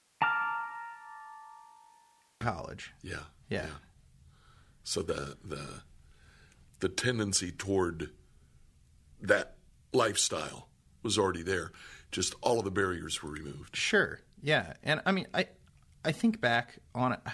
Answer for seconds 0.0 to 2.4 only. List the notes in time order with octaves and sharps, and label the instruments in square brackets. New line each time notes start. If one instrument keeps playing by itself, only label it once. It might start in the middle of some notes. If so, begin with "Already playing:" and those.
[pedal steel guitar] A5 A#5 D6 F6